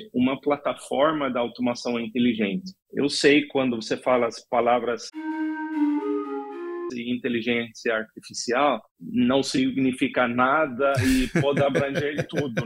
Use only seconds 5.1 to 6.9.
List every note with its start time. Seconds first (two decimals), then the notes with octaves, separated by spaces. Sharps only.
5.14 D#4
5.30 D#4
5.73 D4
5.99 G#4
6.23 C#4
6.52 F4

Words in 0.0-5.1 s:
uma plataforma de automação inteligente. Eu sei quando você fala as palavras